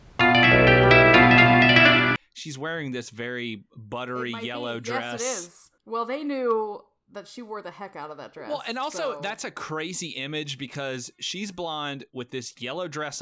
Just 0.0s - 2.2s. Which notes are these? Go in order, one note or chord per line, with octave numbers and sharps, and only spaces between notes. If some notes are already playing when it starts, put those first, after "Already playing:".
B2 F4 F5
D5
E4 E5
B1
G4 G5
G3
E4 E5
B2 F4 F5
E5
F4 F5
B2
E5
D5
G3 E4 E5
D4 D5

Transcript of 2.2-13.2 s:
She's wearing this very buttery might be. yellow dress. Yes, it is. Well, they knew that she wore the heck out of that dress. Well, and also so- that's a crazy image because she's blonde with this yellow dress